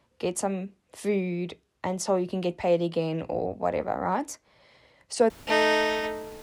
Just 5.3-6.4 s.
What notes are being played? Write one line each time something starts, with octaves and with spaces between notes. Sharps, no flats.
A3 D#4